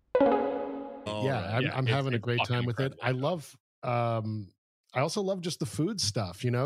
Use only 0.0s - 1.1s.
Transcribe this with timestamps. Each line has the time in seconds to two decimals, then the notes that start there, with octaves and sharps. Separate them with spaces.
0.15 B4
0.20 C#4
0.26 A#3
0.32 G#4